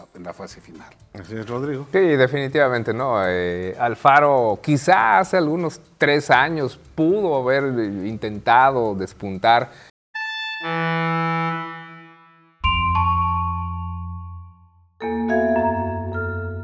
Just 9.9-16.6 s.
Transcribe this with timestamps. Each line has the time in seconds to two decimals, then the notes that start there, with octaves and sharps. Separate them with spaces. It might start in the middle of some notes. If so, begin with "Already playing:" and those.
10.15 A5
10.62 E3
12.64 F2 C6 D7 F7
12.95 A5 C#6
15.01 E2 A#3 A4
15.28 B3 F#4 A4 E5 F5 G#6
15.56 F#2 A#5
16.12 F#2 A4 F6